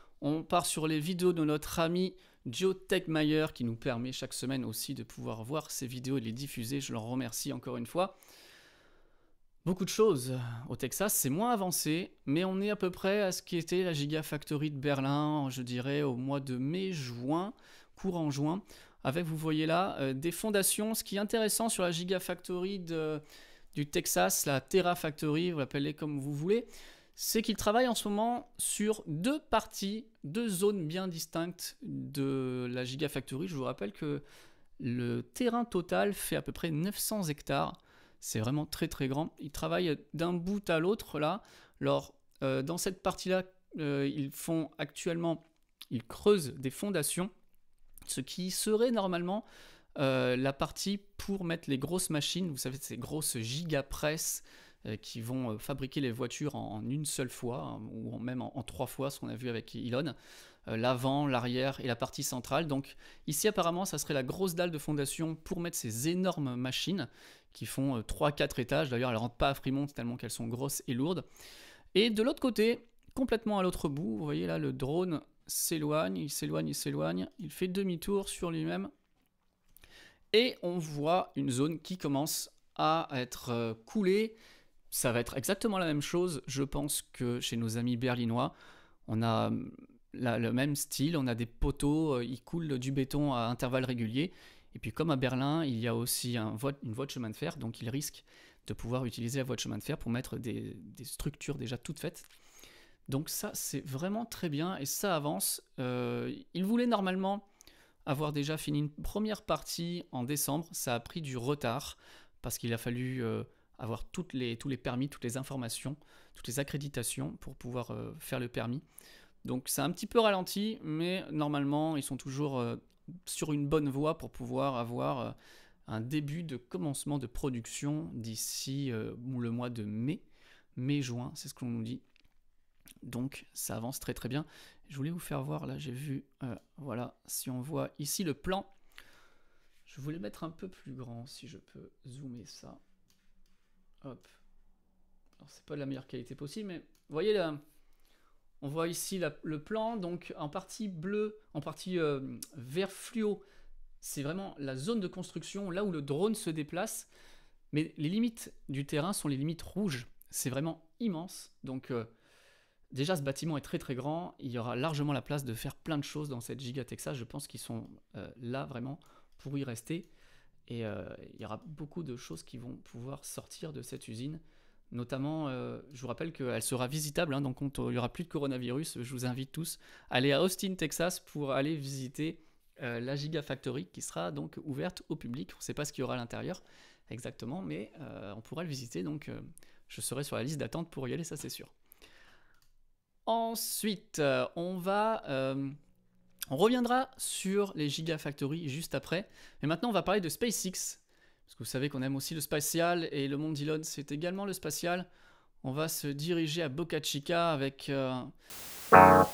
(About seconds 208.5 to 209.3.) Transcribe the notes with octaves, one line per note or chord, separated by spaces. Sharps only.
F#2 D#3 F#3 A3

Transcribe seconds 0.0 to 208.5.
On part sur les vidéos de notre ami Joe Techmeyer qui nous permet chaque semaine aussi de pouvoir voir ces vidéos et les diffuser. Je leur remercie encore une fois. Beaucoup de choses. Au Texas, c'est moins avancé, mais on est à peu près à ce qui était la Gigafactory de Berlin, je dirais, au mois de mai-juin, courant juin, avec, vous voyez là, euh, des fondations. Ce qui est intéressant sur la Gigafactory du Texas, la Terra Factory, vous l'appelez comme vous voulez, c'est qu'il travaille en ce moment sur deux parties, deux zones bien distinctes de la Gigafactory. Je vous rappelle que le terrain total fait à peu près 900 hectares. C'est vraiment très très grand. Ils travaillent d'un bout à l'autre là. Alors, euh, dans cette partie-là, euh, ils font actuellement, ils creusent des fondations, ce qui serait normalement euh, la partie pour mettre les grosses machines, vous savez, ces grosses gigapresses qui vont fabriquer les voitures en, une seule fois, hein, ou même en, trois fois, ce qu'on a vu avec Elon. Euh, l'avant, l'arrière et la partie centrale. Donc ici apparemment ça serait la grosse dalle de fondation pour mettre ces énormes machines qui font 3-4 euh, étages. D'ailleurs elles ne rentrent pas à Fremont tellement qu'elles sont grosses et lourdes. Et de l'autre côté, complètement à l'autre bout, vous voyez là le drone s'éloigne, il s'éloigne, il s'éloigne, il fait demi-tour sur lui-même. Et on voit une zone qui commence à être euh, coulée. Ça va être exactement la même chose, je pense, que chez nos amis berlinois. On a le même style, on a des poteaux, euh, ils coulent du béton à intervalles réguliers. Et puis comme à Berlin, il y a aussi un une voie de chemin de fer, donc ils risquent de pouvoir utiliser la voie de chemin de fer pour mettre des, structures déjà toutes faites. Donc ça, c'est vraiment très bien et ça avance. Euh, ils voulaient normalement avoir déjà fini une première partie en décembre. Ça a pris du retard parce qu'il a fallu euh, avoir les, tous les permis, toutes les informations, toutes les accréditations pour pouvoir faire le permis. Donc c'est un petit peu ralenti, mais normalement ils sont toujours euh, sur une bonne voie pour pouvoir avoir euh, un début de commencement de production d'ici euh, le mois de mai, mai-juin, c'est ce que l'on nous dit. Donc ça avance très très bien. Je voulais vous faire voir, là j'ai vu, voilà, si on voit ici le plan, je voulais mettre un peu plus grand si je peux zoomer ça. Hop. Alors c'est pas de la meilleure qualité possible, mais voyez là, on voit ici le plan, donc en partie bleu, en partie euh, vert fluo, c'est vraiment la zone de construction, là où le drone se déplace. Mais les limites du terrain sont les limites rouges. C'est vraiment immense. Donc euh, Déjà, ce bâtiment est très très grand. Il y aura largement la place de faire plein de choses dans cette Giga Texas. Je pense qu'ils sont euh, là vraiment pour y rester. Et il y aura beaucoup de choses qui vont pouvoir sortir de cette usine. Notamment, euh, je vous rappelle qu'elle sera visitable, hein, donc il n'y aura plus de coronavirus. Je vous invite tous à aller à Austin, Texas pour aller visiter la Gigafactory qui sera donc ouverte au public. On ne sait pas ce qu'il y aura à l'intérieur exactement, mais on pourra le visiter. Donc je serai sur la liste d'attente pour y aller, ça c'est sûr. Ensuite, euh, on va... Euh, on reviendra sur les Gigafactory juste après. Mais maintenant, on va parler de SpaceX. Parce que vous savez qu'on aime aussi le spatial et le monde d'Elon, c'est également le spatial. On va se diriger à Boca Chica avec euh,